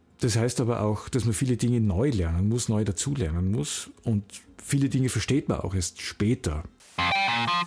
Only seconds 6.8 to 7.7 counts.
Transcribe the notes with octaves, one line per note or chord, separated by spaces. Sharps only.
F2
G3 G5
A#2
F3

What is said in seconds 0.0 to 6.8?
das heißt aber auch, dass man viele Dinge neu lernen muss, neu dazulernen muss und viele Dinge versteht man auch erst später